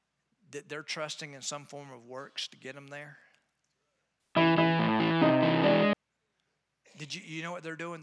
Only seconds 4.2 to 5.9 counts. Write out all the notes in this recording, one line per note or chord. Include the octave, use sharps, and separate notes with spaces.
E3 E4
E3 E4
A2
E3
C3 D#4
E3
G#3 D4